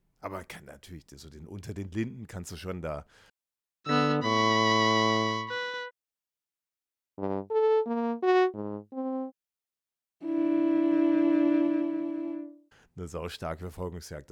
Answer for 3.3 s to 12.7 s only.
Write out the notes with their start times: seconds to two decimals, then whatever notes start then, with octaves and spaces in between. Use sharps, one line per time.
3.87 D3 B3 E6
4.23 A2 B5 C#6
5.49 B4
7.18 G2
7.51 A4
7.87 A#3
8.23 F#4
8.54 G#2
8.93 C4
10.25 D4 E4